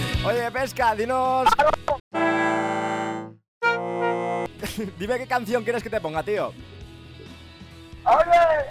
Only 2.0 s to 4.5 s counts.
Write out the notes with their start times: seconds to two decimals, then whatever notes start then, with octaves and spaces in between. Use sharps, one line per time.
2.14 A2 E3 G3 E4
3.63 A#2 F3 A#4
4.00 A#4